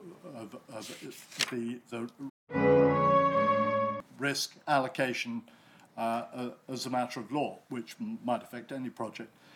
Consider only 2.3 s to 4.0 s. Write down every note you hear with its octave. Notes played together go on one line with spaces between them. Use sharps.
F2 D3 F3 G#3 C#4 B4
C#5
A2 G#3 D4 C#5